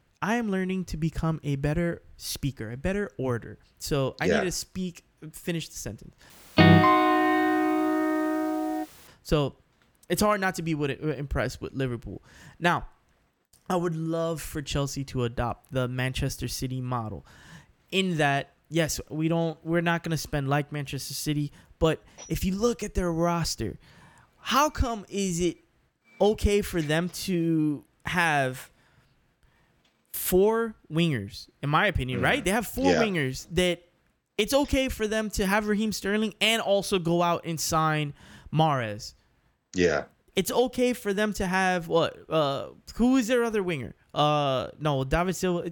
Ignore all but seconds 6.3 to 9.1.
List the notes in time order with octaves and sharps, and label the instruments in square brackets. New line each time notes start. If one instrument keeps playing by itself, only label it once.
[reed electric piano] G2 E3 G3 [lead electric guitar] D#4 F#4
[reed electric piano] C6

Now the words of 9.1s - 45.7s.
So it's hard not to be with, uh, impressed with Liverpool. Now, I would love for Chelsea to adopt the Manchester City model. In that, yes, we don't we're not going to spend like Manchester City, but if you look at their roster, how come is it okay for them to have four wingers in my opinion, right? They have four Yeah. wingers that it's okay for them to have Raheem Sterling and also go out and sign Mahrez yeah, it's okay for them to have what? Uh, who is their other winger? Uh, no, David Silva.